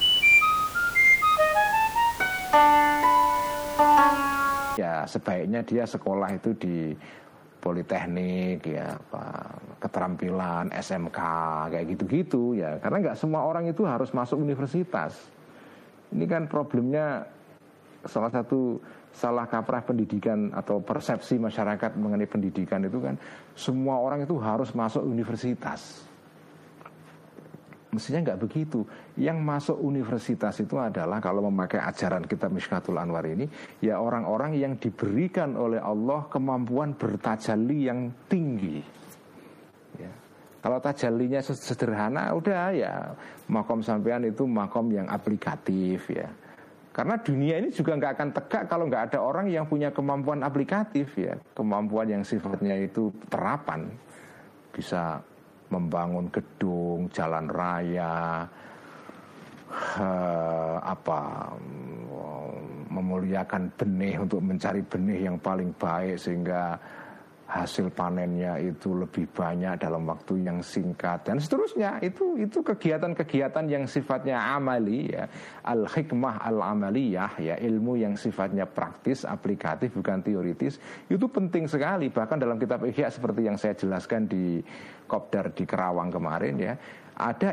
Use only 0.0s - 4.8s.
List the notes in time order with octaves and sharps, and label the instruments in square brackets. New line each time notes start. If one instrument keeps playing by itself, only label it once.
[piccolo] F#7
D7
D#6
F6
C7
D#6
D#5
G#5
A5
A#5
[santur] F#5
D4
B5
D4
C#4